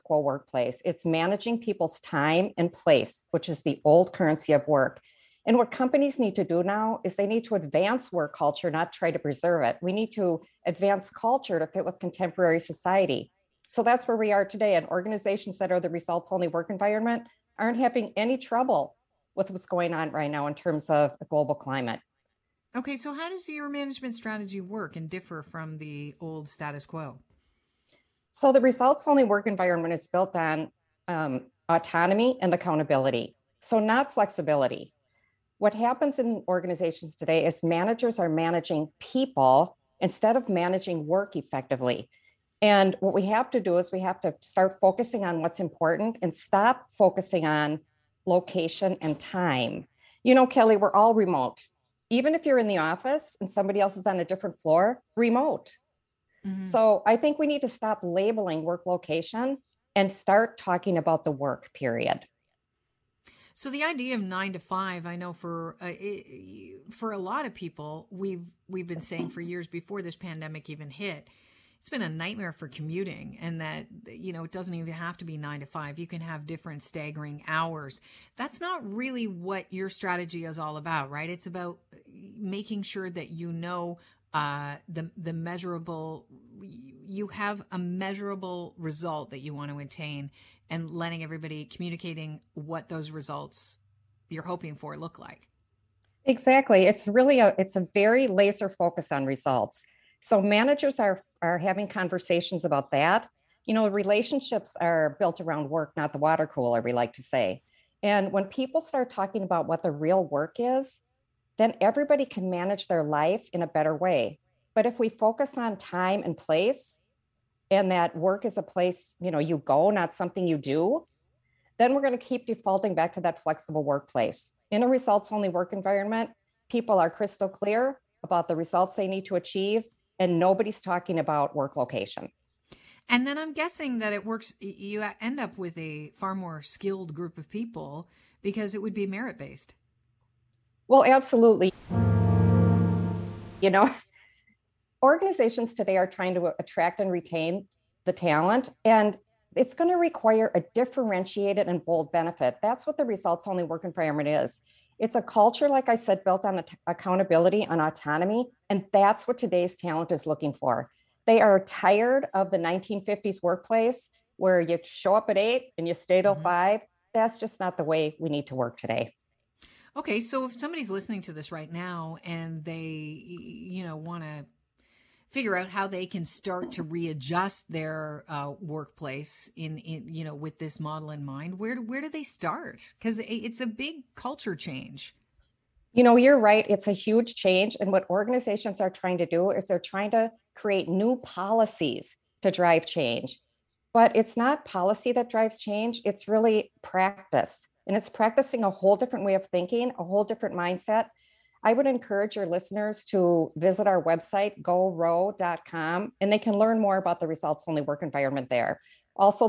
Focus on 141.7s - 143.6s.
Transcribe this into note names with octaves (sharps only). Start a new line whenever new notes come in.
E2 G#2 F3 A3 A#3